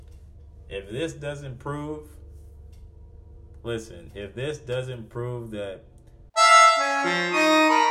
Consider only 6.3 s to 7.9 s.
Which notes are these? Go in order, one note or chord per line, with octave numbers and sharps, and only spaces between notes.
E5 F5 A5
C#4
F3
D#4 C#6 D#6
A#4 A5 B5